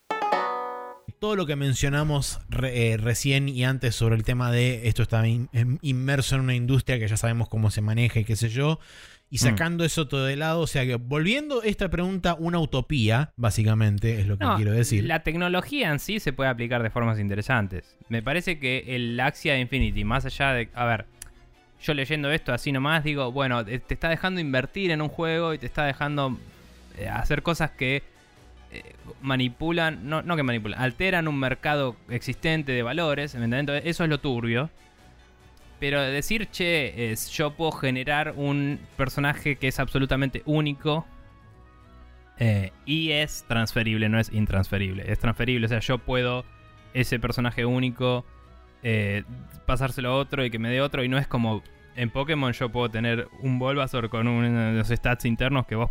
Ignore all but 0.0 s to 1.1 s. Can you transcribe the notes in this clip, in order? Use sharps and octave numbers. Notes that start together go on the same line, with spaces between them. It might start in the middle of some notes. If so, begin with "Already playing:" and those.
A4
G#4
F#3 B3 D4 F#4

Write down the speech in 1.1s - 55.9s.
todo lo que mencionamos re- eh, recién y antes sobre el tema de esto está in- em- inmerso en una industria que ya sabemos cómo se maneja y qué sé yo, y sacando eso todo de lado, o sea que volviendo esta pregunta una utopía, básicamente, es lo que No, quiero decir. La tecnología en sí se puede aplicar de formas interesantes. Me parece que el Axia Infinity, más allá de. A ver, yo leyendo esto así nomás, digo, bueno, te te está dejando invertir en un juego y te está dejando eh, hacer cosas que eh, manipulan, no, que manipulan, alteran un mercado existente de valores, ¿me? Entonces, eso es lo turbio. Pero decir, che, yo puedo generar un personaje que es absolutamente único eh, y es transferible, no es intransferible. Es transferible, o sea, yo puedo ese personaje único eh, pasárselo a otro y que me dé otro. Y no es como en Pokémon yo puedo tener un Bulbasaur con unos stats internos que vos